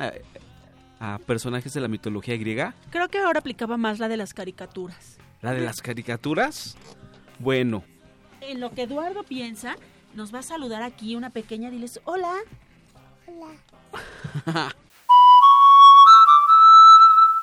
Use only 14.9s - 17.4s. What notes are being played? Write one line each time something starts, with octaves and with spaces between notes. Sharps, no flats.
B5
C#6
E6
D6
E6